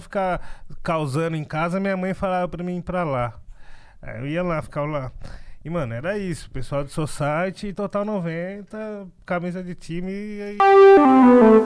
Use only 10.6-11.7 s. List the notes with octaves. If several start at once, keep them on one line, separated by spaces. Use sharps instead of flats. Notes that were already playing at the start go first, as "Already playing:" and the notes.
Already playing: G4
D4
C4
B3
A3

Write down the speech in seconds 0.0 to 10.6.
ficar causando em casa, minha mãe falava pra mim ir pra lá. Aí eu ia lá, ficava lá. E, mano, era isso. Pessoal de Society, Total 90, camisa de time e,